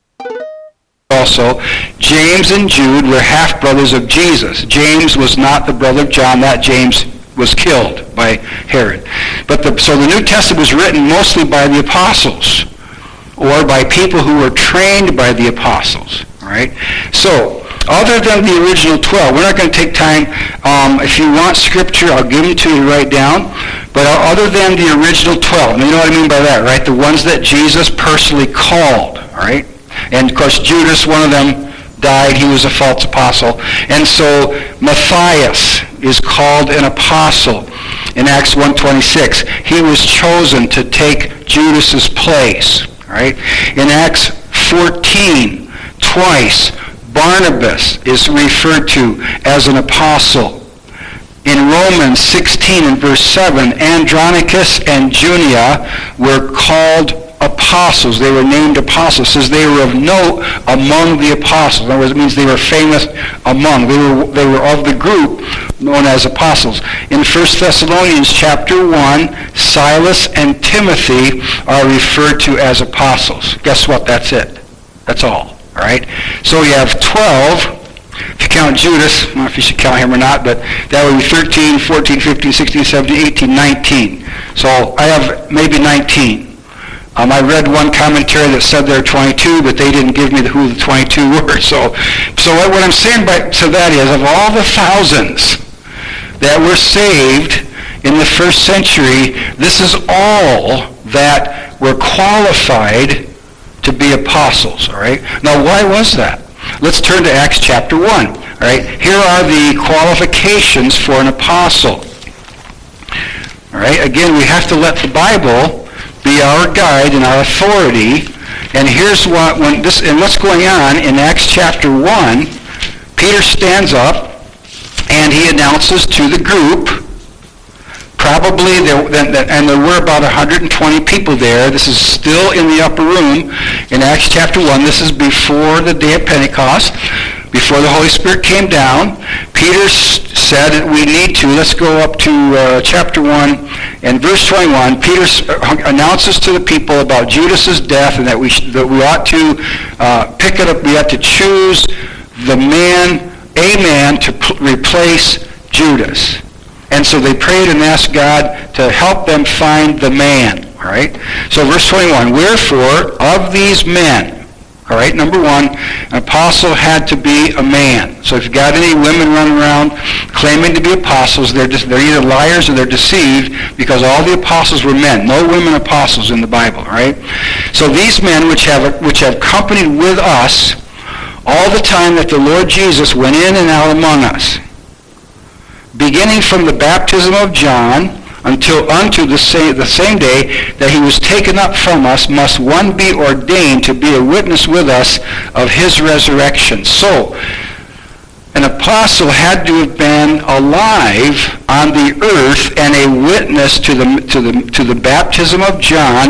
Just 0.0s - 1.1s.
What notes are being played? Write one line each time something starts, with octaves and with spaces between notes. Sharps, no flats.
G5
B4
A4
B4
D#5